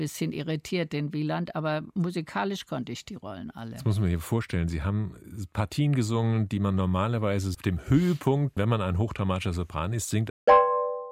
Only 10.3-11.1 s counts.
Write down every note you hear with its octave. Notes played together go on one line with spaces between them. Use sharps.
B4 D5 G5 A#5 C6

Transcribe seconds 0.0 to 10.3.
bisschen irritiert, den Wieland. Aber musikalisch konnte ich die Rollen alle. Das muss man sich vorstellen. Sie haben Partien gesungen, die man normalerweise auf dem Höhepunkt, wenn man ein hochdramatischer Sopran ist, singt,